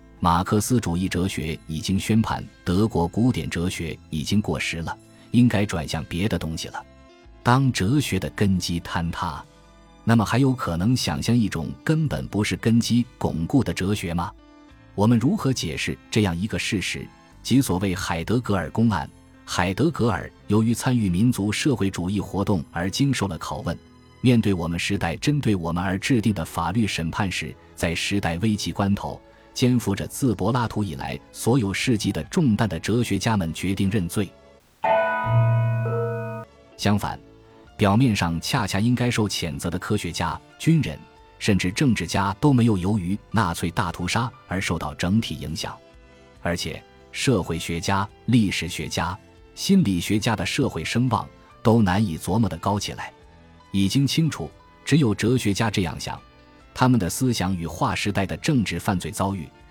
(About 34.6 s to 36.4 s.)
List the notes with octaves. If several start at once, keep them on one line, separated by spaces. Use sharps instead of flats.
A3 D#4 B4 E5 F#5 A5
A#2 D4
A#4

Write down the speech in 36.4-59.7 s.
相反，表面上恰恰应该受谴责的科学家、军人，甚至政治家都没有由于纳粹大屠杀而受到整体影响。而且，社会学家、历史学家、心理学家的社会声望都难以琢磨的高起来。已经清楚，只有哲学家这样想，他们的思想与划时代的政治犯罪遭遇。